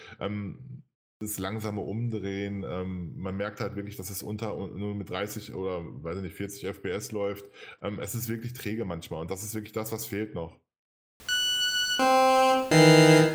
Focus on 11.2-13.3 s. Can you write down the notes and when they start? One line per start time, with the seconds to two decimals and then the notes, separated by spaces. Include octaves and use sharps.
11.29 F#6
11.99 C4
12.71 D#3 E3 C7